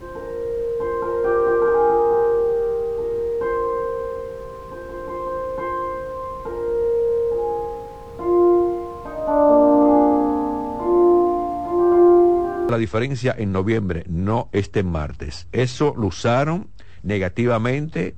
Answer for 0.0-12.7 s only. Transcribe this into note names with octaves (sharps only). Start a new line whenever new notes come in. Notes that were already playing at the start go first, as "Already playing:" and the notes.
Already playing: C5
A#4
C5
A#4
G4
G4
A#4
G#4
A#4
G4
A#4
C5
C5
C5
C5
C5
C5
A#4
G#4
F4
D#4
D4
A#3
C4
D4
G#4
G#4
F4
F4
G4
F4
G4
F4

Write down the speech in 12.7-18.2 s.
la diferencia en noviembre, no este martes. Eso lo usaron negativamente